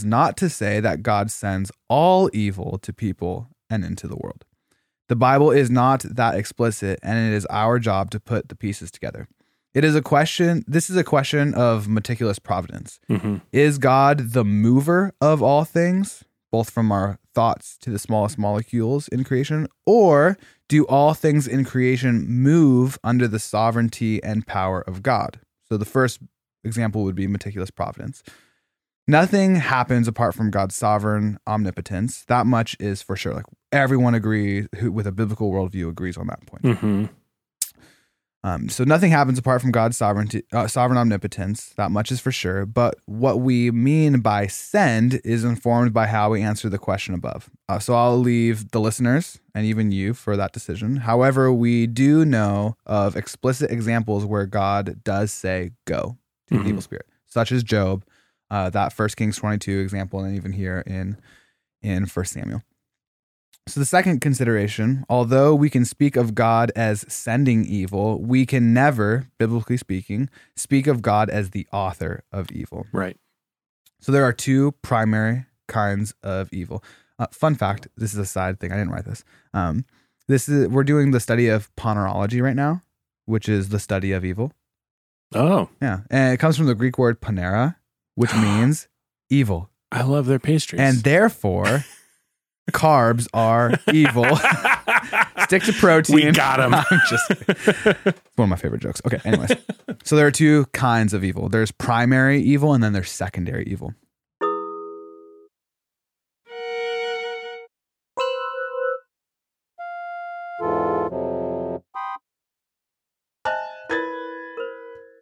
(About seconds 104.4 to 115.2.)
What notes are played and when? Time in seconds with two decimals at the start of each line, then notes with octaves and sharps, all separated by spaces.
104.41 E4 G#4 B4 D#6 E6
106.50 A#4 F#5
108.17 B4 C5 E6 F#6
109.79 F5
110.61 E2 G#2 E3 F4 A4
111.10 F2 C3 F3 F#3
111.95 G5 B5 C6 D#6
113.45 C5 D#5 E5 G#5 A5 F#6
113.89 E4 A#4 B4 C#5 G#6 A6
114.57 A#4 C5